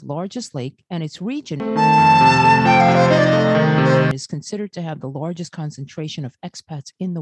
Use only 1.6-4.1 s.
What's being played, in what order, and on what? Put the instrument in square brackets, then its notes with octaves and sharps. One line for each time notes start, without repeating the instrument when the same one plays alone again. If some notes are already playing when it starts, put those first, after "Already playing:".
Already playing: [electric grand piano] A3 C4
[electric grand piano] D#3 [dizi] A5
[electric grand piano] F2
C3
A3
[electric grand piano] F3 [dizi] G5
[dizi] F5
[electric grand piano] C3
[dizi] C5
[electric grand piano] D#4 [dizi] D#5
[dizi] D5
D#5
[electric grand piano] A3
D#3
C3
[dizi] C5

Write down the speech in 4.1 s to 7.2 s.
is considered to have the largest concentration of expats in the